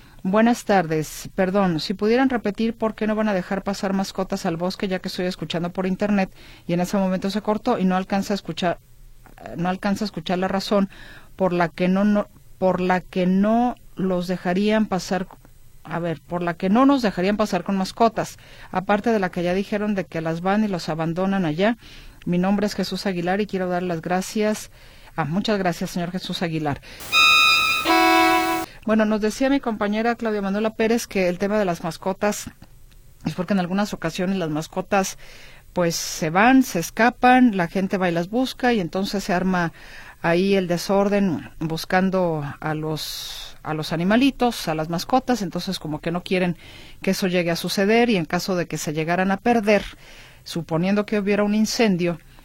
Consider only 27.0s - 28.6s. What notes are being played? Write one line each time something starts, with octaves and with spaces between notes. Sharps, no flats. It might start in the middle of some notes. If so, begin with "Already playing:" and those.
D#6 E6
E4 F#4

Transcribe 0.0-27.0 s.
buenas tardes. Perdón, si pudieran repetir por qué no van a dejar pasar mascotas al bosque, ya que estoy escuchando por internet y en ese momento se cortó y no alcanza a escuchar, no alcanza a escuchar la razón por la que no, no por la que no los dejarían pasar a ver, por la que no nos dejarían pasar con mascotas, aparte de la que ya dijeron de que las van y los abandonan allá. Mi nombre es Jesús Aguilar y quiero dar las gracias. Ah, muchas gracias, señor Jesús Aguilar.